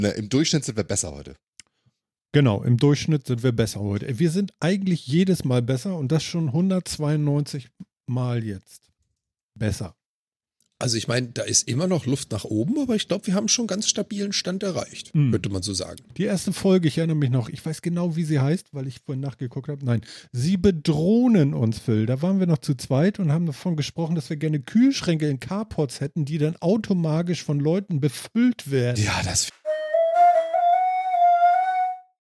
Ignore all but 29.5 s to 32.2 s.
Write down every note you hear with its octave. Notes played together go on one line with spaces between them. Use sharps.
D#5
E5
F5
E5
F#5
F5
F#5
F5
F#5